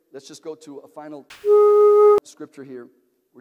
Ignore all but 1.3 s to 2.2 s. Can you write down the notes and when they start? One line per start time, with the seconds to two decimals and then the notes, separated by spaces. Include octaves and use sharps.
1.45 G#4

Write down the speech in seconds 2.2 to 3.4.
scripture here. We're